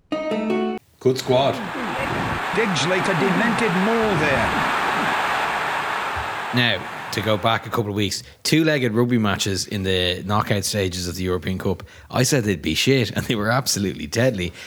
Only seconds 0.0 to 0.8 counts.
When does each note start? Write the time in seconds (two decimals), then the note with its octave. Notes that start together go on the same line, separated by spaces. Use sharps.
0.12 D#4
0.31 A3
0.50 F#4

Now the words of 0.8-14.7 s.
Good squad. Digs like a demented mole there. Now, to go back a couple of weeks, two legged rugby matches in the knockout stages of the European Cup. I said they'd be shit, and they were absolutely deadly.